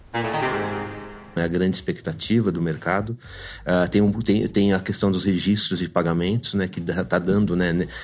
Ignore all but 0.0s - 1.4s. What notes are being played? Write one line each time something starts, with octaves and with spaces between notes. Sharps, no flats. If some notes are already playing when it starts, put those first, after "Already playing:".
A#2
A2
D#3
C3
G#2